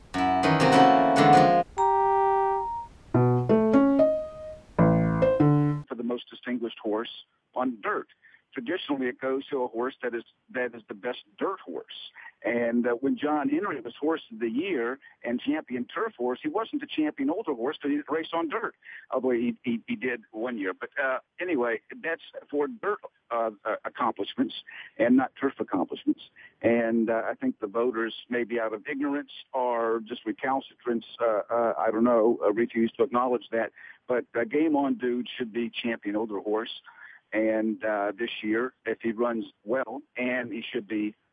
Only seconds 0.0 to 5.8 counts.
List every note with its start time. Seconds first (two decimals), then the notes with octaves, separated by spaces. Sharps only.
0.14 F#2 E4
0.43 D#3 E3 C#4 D#4
0.60 C3 F#3 A#3 C4
0.72 F3 A3 A#3 C#4 E4 F#4
1.16 E2 D3 E3 G#3 F#5
1.33 F3 G#3 F4
1.78 G4 A#5
3.14 B2
3.49 A3
3.73 C#4
3.99 D#5
4.79 A1
5.22 C5
5.40 D3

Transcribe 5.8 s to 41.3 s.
for the most distinguished horse on dirt. Traditionally, it goes to a horse that is that is the best dirt horse. And uh, when John Henry was horse of the year and champion turf horse, he wasn't the champion older horse because he didn't race on dirt, although he he, he did one year. But uh, anyway, that's for dirt uh, uh, accomplishments and not turf accomplishments. And uh, I think the voters, maybe out of ignorance or just recalcitrance, uh, uh, I don't know, uh, refuse to acknowledge that. But uh, Game On Dude should be champion older horse. And uh, this year, if he runs well, and he should be